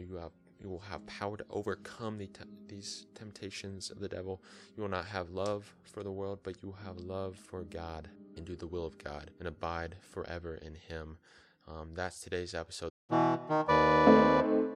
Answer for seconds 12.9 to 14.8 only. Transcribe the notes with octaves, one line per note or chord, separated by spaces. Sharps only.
B2 E3
D#3
D#2 B4 D5
A3 C4 D#4